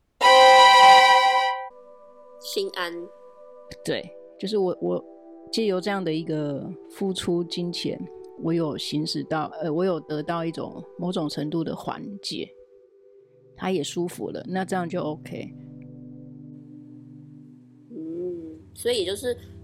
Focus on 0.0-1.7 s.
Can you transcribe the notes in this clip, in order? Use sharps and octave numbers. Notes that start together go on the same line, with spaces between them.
C5 G5 B5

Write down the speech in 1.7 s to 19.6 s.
心安。对，就是我我借由这样的一个付出金钱，我有行使到，呃，我有得到一种某种程度的缓解，他也舒服了，那这样就 OK。嗯，所以也就是，